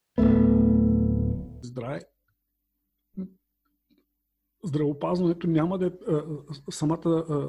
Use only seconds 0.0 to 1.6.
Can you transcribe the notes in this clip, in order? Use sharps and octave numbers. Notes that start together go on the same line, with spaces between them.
D1 G2 A3 B3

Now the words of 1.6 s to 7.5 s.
здраве, здравеопазването няма да е, самата